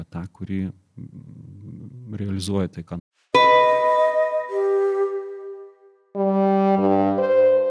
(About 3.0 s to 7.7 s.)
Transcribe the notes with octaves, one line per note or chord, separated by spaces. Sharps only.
B4 D#5
G4
G3
G2
C5